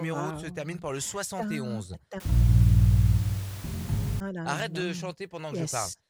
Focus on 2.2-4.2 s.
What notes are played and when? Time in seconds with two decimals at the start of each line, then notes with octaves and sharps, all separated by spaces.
2.25 A#1 G2
3.64 F1
3.88 G#1 C#3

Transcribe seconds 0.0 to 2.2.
numéro se termine par le 71.